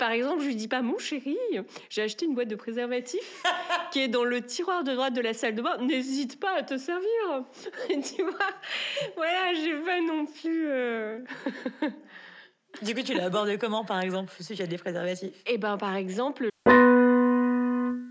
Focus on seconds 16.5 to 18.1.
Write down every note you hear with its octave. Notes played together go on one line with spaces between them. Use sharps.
B3 B4 C6 A6 A#6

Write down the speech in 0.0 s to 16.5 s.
par exemple, je lui dis pas mon chéri, j'ai acheté une boîte de préservatifs qui est dans le tiroir de droite de la salle de bain. N'hésite pas à te servir. tu vois, voilà, j'ai pas non plus. euh, Du coup, tu l'as abordé comment, par exemple, tu as des préservatifs? Eh ben, par exemple,